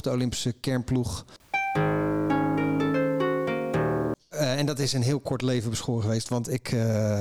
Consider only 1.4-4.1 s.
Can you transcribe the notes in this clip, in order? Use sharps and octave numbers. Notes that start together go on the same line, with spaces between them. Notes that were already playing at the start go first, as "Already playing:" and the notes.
G5
G#1
C#4
A#4
A4
C5
F#4
A#3
D#1